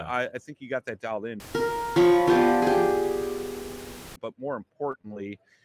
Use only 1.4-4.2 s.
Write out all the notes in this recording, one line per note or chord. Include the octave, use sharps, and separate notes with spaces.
A#4
F3 C#5 B5 C#6
F3 B3 G4 D5
G4 G#4